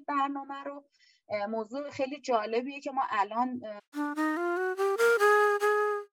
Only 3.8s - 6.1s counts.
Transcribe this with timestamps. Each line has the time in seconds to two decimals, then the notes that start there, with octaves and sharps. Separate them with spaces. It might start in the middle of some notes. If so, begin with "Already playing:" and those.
3.94 D4
4.16 D#4
4.37 F4
4.57 F#4
4.77 G4
4.98 A#4
5.19 G#4
5.60 G#4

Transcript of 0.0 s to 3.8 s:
برنامه رو. موضوع خیلی جالبیه که ما الان